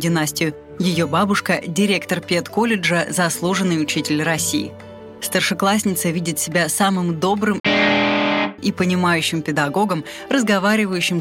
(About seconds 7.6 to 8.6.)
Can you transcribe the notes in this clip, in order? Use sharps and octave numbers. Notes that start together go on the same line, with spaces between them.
G#3 D4